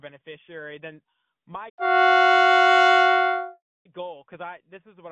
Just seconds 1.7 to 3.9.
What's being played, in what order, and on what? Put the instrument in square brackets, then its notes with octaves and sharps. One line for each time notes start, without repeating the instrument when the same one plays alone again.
[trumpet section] F#4 F5